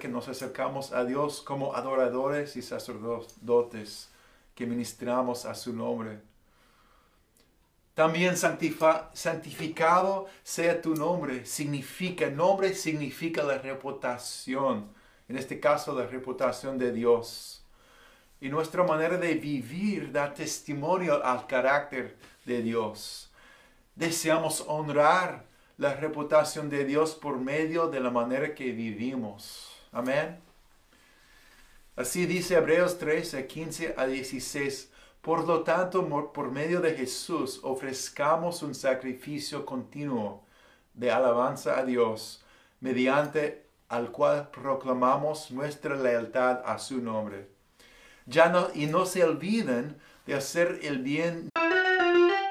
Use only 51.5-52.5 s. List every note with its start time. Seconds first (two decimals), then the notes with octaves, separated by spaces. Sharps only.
51.56 E4
51.71 F#4
51.84 F#4
51.99 F4
52.14 F4
52.29 G4